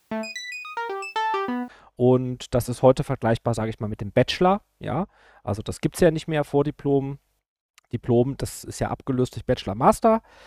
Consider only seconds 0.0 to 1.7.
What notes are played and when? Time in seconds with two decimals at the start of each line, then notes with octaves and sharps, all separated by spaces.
0.11 A3
0.23 D#7
0.36 B6
0.52 D#7
0.65 D#6
0.77 A#4
0.89 G4
1.02 E7
1.16 A4
1.34 G4
1.48 B3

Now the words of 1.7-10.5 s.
Und das ist heute vergleichbar, sage ich mal, mit dem Bachelor. Ja, also das gibt es ja nicht mehr, Vordiplom. Diplom, das ist ja abgelöst durch Bachelor Master.